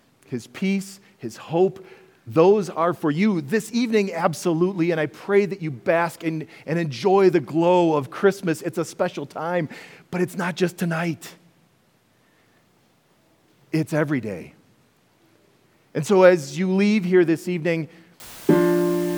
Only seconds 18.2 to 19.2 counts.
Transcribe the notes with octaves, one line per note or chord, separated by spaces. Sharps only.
F3 D4 F4